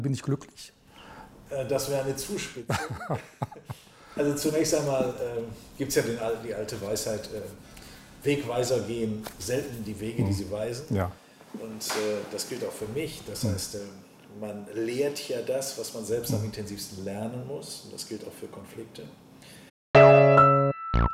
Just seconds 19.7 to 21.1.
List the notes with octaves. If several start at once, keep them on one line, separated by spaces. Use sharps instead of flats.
C#3 G#4 D5 E5
E6
A#1